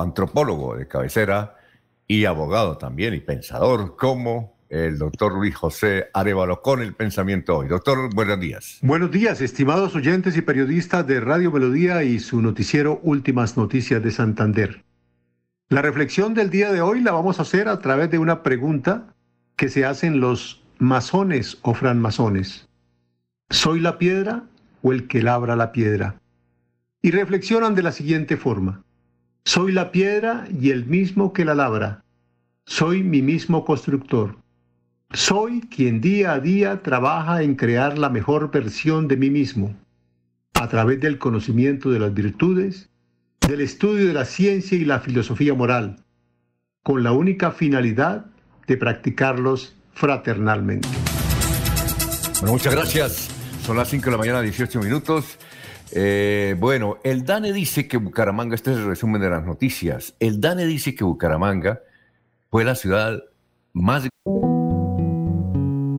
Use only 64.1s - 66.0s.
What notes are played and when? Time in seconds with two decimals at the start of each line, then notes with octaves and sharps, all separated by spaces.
64.26 G3
64.35 A#3
64.43 E3 B3
64.70 F#2
64.98 E3
65.26 F#2
65.55 C#3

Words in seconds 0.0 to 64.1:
antropólogo de cabecera y abogado también y pensador como el doctor Luis José Arevalo con el pensamiento hoy. Doctor, buenos días. Buenos días, estimados oyentes y periodistas de Radio Melodía y su noticiero Últimas Noticias de Santander. La reflexión del día de hoy la vamos a hacer a través de una pregunta que se hacen los masones o franmasones. ¿Soy la piedra o el que labra la piedra? Y reflexionan de la siguiente forma. Soy la piedra y el mismo que la labra. Soy mi mismo constructor Soy quien día a día trabaja en crear la mejor versión de mí mismo, a través del conocimiento de las virtudes, del estudio de la ciencia y la filosofía moral, con la única finalidad de practicarlos fraternalmente. Bueno, muchas gracias. Son las 5 de la mañana, 18 minutos. Eh, bueno, el DANE dice que Bucaramanga, este es el resumen de las noticias, el DANE dice que Bucaramanga fue la ciudad más